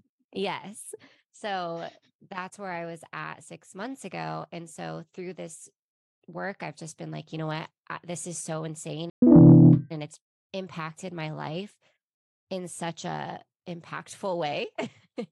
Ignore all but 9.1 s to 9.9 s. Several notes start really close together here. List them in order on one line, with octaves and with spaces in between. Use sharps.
B3 E4 D4 E3 C3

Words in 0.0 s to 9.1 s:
Yes. So that's where I was at six months ago. And so through this work, I've just been like, you know what? This is so insane.